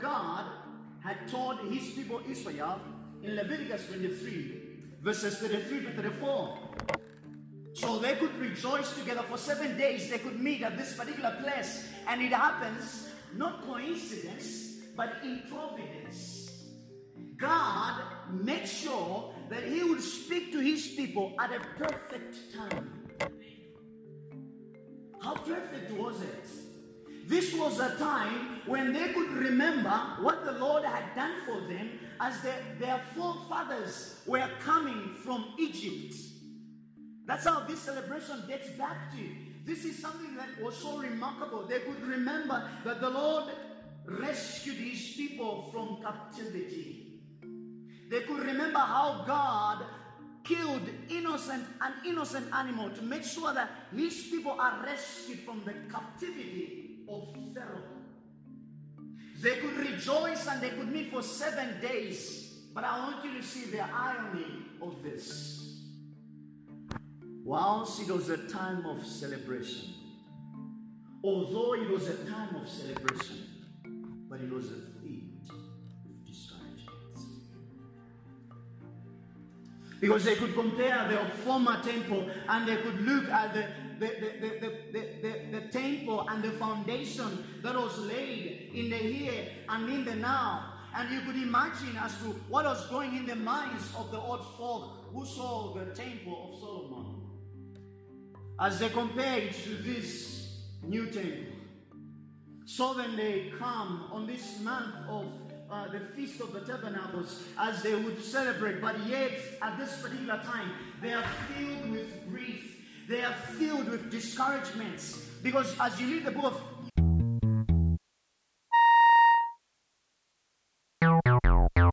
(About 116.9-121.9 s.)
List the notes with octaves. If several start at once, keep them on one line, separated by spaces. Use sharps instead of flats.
E2
A#2
A2
E2
A#5
E3
B2
F1
F2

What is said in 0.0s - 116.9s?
God had told his people Israel in Leviticus 23, verses 33 to 34. So they could rejoice together for seven days. They could meet at this particular place. And it happens, not coincidence, but in providence. God made sure that He would speak to His people at a perfect time. How perfect was it? This was a time when they could remember what the Lord had done for them as their, their forefathers were coming from Egypt. That's how this celebration dates back to. This is something that was so remarkable. They could remember that the Lord rescued his people from captivity. They could remember how God killed innocent an innocent animal to make sure that his people are rescued from the captivity of Pharaoh. They could rejoice and they could meet for seven days. But I want you to see the irony of this. Whilst it was a time of celebration, although it was a time of celebration, but it was a field of discouragements. Because they could compare the former temple and they could look at the, the, the, the, the, temple and the foundation that was laid in the here and in the now. And you could imagine as to what was going in the minds of the old folk who saw the temple of Solomon as they compare it to this new temple. So when they come on this month of uh, the Feast of the Tabernacles, as they would celebrate, but yet at this particular time, they are filled with grief. They are filled with discouragements. Because as you read the book of